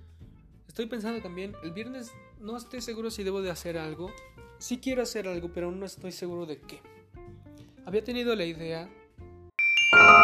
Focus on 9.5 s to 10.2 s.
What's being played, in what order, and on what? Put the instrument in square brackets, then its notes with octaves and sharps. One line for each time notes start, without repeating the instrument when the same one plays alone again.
[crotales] D7
F7
[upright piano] F6
[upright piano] E6 [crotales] D7
[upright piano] D#6